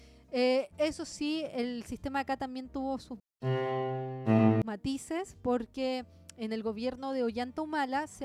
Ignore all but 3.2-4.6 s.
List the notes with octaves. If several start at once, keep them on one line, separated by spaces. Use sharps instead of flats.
C3
A2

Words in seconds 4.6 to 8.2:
matices porque en el gobierno de Ollanta Humala se